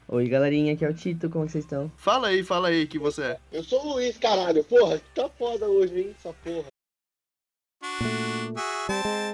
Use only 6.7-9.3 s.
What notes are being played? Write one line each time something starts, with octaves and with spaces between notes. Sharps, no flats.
D4 F#4
A#2 A3
F#4 G#4 E5
G3 C4 A5
G#3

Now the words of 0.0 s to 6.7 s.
Oi, galerinha, aqui é o Tito, como vocês estão? Fala aí, fala aí que você é. Eu sou o Luiz, caralho. Porra, tá foda hoje, hein? Essa porra.